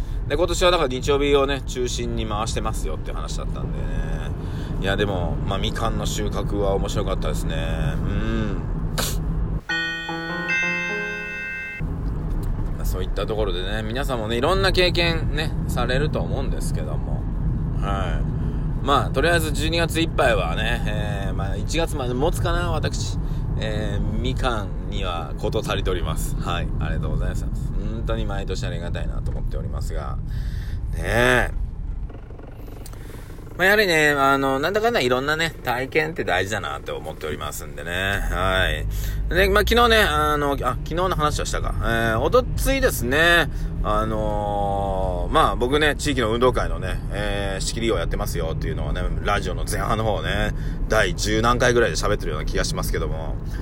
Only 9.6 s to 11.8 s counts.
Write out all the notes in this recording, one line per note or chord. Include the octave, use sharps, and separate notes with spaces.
E3 F#6 A#6 D#7 G7
E3
F3
G6 C7 E7
F3
G#3